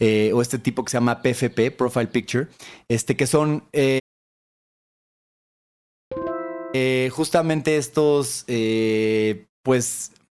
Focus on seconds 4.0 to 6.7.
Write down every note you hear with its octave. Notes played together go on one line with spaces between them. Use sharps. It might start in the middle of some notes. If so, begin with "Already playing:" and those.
C5
E4
F4
E5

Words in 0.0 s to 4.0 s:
o este tipo que se llama PFP, Profile Picture, este, que son